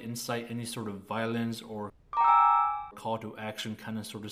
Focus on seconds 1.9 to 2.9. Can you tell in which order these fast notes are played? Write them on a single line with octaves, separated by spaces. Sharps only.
D6 A#5 G5 E6 G#5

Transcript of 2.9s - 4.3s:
call to action kind of sort of